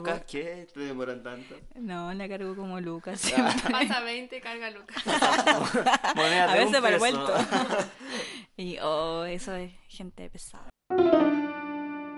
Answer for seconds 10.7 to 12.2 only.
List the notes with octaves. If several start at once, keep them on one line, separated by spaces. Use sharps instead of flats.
F#4
F4
E4
D#4
D4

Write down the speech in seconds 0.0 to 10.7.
lucas? ¿Qué? ¿Te demoran tanto? No, la cargo como Lucas. Pasa 20 y carga Lucas. Moneda a veces para vuelto. y oh, eso es gente pesada.